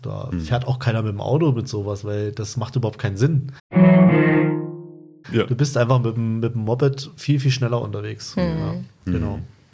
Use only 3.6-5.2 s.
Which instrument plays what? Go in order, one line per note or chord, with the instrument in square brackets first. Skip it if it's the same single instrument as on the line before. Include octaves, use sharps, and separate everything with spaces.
[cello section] E3 F#3
D#3 F3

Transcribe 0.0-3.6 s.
Da fährt auch keiner mit dem Auto mit sowas, weil das macht überhaupt keinen Sinn.